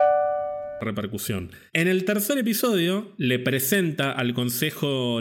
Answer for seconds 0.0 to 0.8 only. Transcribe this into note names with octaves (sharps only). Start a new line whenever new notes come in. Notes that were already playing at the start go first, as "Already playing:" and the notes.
Already playing: D5 F#5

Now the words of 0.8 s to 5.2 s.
repercusión. En el tercer episodio le presenta al Consejo